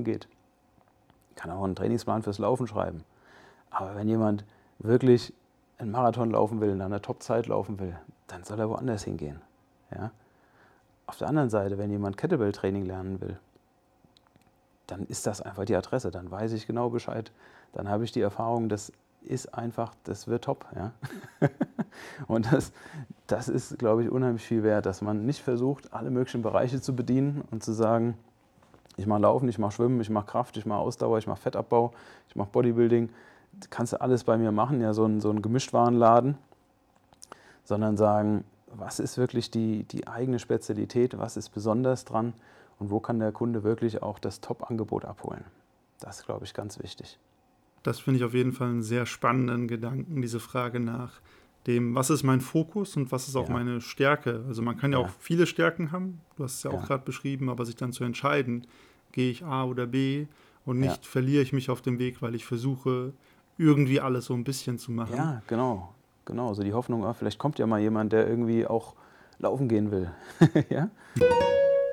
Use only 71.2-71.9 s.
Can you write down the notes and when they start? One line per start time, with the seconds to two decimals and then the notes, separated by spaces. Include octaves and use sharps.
71.21 B4
71.31 A#5
71.40 C#5